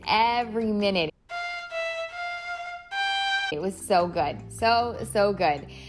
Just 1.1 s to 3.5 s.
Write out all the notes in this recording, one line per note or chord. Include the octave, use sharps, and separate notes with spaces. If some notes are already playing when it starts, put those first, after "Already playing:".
F5
E5
F5
G5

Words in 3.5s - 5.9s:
It was so good, so so good.